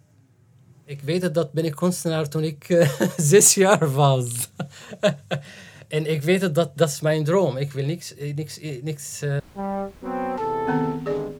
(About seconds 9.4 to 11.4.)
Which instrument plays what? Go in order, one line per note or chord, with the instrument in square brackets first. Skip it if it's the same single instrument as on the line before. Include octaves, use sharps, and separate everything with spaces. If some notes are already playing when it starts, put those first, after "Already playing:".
[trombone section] G3
F#3 B3 C4
[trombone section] E2 C3 A4 [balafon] A5
[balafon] D#3 B3 C4
[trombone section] G2 D3 G#3 [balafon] G#4 D5